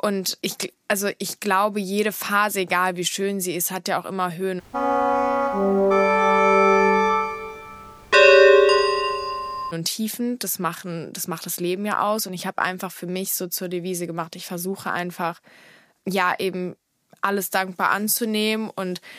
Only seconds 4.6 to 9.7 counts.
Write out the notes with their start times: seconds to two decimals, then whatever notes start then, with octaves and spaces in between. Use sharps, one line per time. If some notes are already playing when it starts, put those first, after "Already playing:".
4.74 B3 C#4
5.55 G3
5.91 A4 D6
8.13 G4 G#4 C#5 D5
8.69 C6